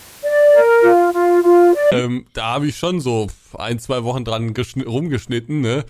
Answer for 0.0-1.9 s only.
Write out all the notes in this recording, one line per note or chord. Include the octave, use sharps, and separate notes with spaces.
D5
A#4
F4
F4
F4
D5